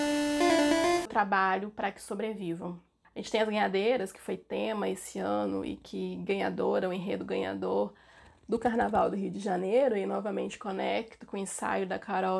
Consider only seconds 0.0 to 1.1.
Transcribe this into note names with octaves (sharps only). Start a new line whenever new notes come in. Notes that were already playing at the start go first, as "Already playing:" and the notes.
Already playing: D4
F4
E4
D4
E4
F4